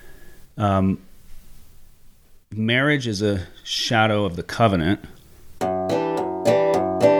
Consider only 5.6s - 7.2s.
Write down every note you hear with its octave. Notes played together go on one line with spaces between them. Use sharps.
F#2
E3 G3 D4
F#2
E3 G3 D4
F#2
E3 G3 D4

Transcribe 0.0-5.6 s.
um, marriage is a shadow of the covenant,